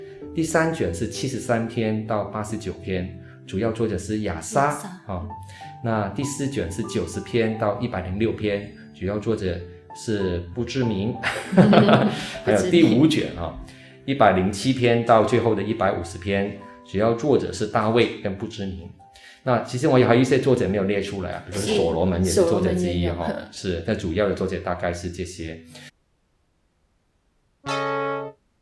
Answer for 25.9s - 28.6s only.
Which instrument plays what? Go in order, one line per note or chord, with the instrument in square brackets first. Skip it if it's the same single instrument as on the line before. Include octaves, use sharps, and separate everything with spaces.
[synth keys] C#3 A4 D#5 [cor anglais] C#4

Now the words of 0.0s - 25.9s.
第三卷是七十三篇到八十九篇，主要作者是亚莎哈。那第四卷是九十篇到一百零六篇，主要作者是不知名。还有第五卷啊，一百零七篇到最后的一百五十篇。主要作者是大卫跟不知名，那其实我也还有一些作者没有列出来啊，比如说所罗门也是作者之一哈， 是，那主要的作者大概是这些。